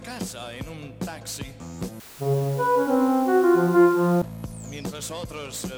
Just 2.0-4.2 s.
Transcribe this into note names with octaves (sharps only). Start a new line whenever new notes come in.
C#3
C#3
B4
C#4
C4
F#4
F4
F3
F4
F3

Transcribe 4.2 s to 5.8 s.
mientras otros